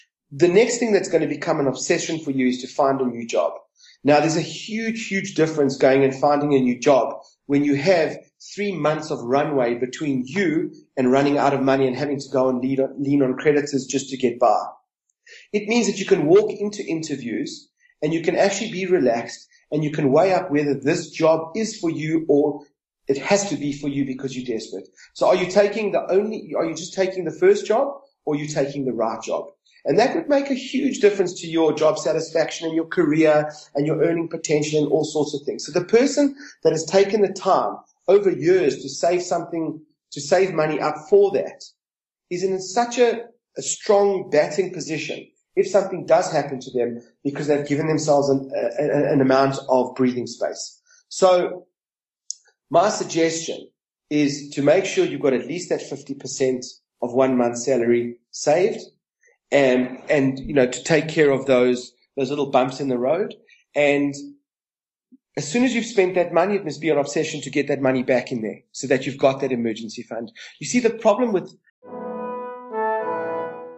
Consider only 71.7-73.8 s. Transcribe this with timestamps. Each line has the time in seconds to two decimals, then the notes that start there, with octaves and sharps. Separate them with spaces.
71.85 G#2 F#3 A3 B3 B4
72.71 A3 A4
72.99 B1 A2 E3 B3 B4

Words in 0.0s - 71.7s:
the next thing that's going to become an obsession for you is to find a new job. Now there's a huge, huge difference going and finding a new job when you have three months of runway between you and running out of money and having to go and lean on, lean on creditors just to get by. It means that you can walk into interviews and you can actually be relaxed and you can weigh up whether this job is for you or it has to be for you because you're desperate. So are you taking the only, are you just taking the first job or are you taking the right job? And that would make a huge difference to your job satisfaction and your career and your earning potential and all sorts of things. So the person that has taken the time over years to save something, to save money up for that is in such a, a strong batting position if something does happen to them because they've given themselves an, a, an amount of breathing space. So my suggestion is to make sure you've got at least that 50% of one month's salary saved and, and, you know, to take care of those, those little bumps in the road. And as soon as you've spent that money, it must be an obsession to get that money back in there so that you've got that emergency fund. You see, the problem with